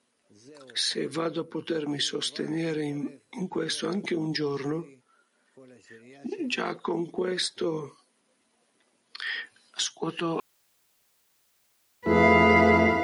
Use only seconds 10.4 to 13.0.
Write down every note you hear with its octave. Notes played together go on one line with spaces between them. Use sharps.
F2 A3 E4 G#4 B4 F5